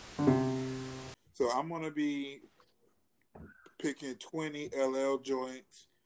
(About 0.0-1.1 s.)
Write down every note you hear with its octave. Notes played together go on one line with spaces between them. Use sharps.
D3
C3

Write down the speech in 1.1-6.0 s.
So I'm gonna be picking 20 LL joints.